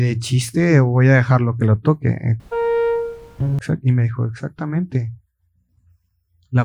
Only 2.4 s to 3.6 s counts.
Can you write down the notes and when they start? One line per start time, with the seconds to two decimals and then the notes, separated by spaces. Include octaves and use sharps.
2.52 A#4
3.40 C#3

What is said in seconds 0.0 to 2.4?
de chiste voy a dejarlo que lo toque.